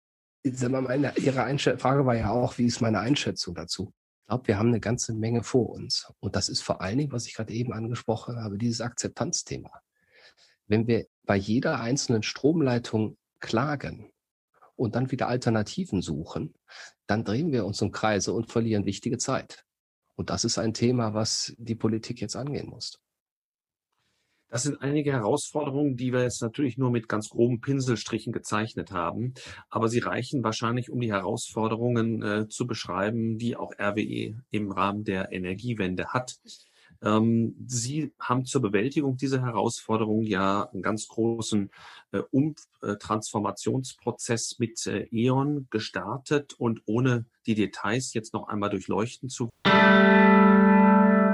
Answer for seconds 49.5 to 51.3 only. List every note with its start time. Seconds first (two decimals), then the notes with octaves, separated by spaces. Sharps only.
49.66 G3 A3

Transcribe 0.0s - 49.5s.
Meine, Ihre Einschätzung, Frage war ja auch, wie ist meine Einschätzung dazu? Ich glaube, wir haben eine ganze Menge vor uns. Und das ist vor allen Dingen, was ich gerade eben angesprochen habe, dieses Akzeptanzthema. Wenn wir bei jeder einzelnen Stromleitung klagen und dann wieder Alternativen suchen, dann drehen wir uns um Kreise und verlieren wichtige Zeit. Und das ist ein Thema, was die Politik jetzt angehen muss. Das sind einige Herausforderungen, die wir jetzt natürlich nur mit ganz groben Pinselstrichen gezeichnet haben, aber sie reichen wahrscheinlich, um die Herausforderungen äh, zu beschreiben, die auch RWE im Rahmen der Energiewende hat. Ähm, Sie haben zur Bewältigung dieser Herausforderung ja einen ganz großen äh, Umtransformationsprozess mit äh, E.ON gestartet und ohne die Details jetzt noch einmal durchleuchten zu